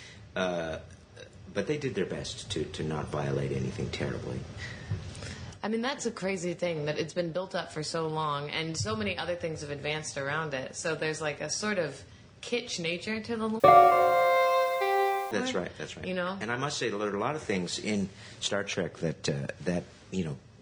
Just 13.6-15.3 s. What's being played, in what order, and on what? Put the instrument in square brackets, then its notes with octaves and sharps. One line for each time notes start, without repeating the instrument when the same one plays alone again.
[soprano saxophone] F#4 [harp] D5 F5
[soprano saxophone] C5
G4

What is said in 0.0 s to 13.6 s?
Uh, but they did their best to, to not violate anything terribly. I mean, that's a crazy thing that it's been built up for so long, and so many other things have advanced around it. So there's like a sort of kitsch nature to the lore.